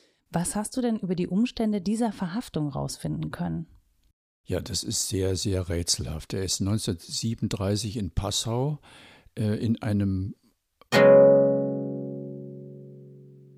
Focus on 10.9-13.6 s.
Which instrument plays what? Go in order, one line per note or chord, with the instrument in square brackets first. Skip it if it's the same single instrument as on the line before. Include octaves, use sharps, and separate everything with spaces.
[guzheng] C#3 F#3 G#3 B3 D#5